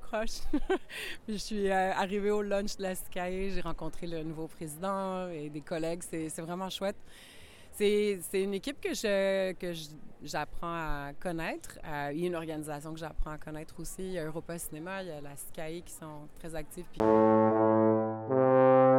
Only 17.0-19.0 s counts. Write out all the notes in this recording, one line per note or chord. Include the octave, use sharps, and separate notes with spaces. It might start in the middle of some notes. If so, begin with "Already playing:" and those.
Already playing: A2
A2
C3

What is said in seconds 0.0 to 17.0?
croches. Puis je suis euh, arrivée au lunch de la SICAE, j'ai rencontré le nouveau président et des collègues. C'est vraiment chouette. C'est une équipe que je que j'apprends à connaître. Euh, il y a une organisation que j'apprends à connaître aussi. Il y a Europa Cinéma, il y a la SCAE qui sont très actifs puis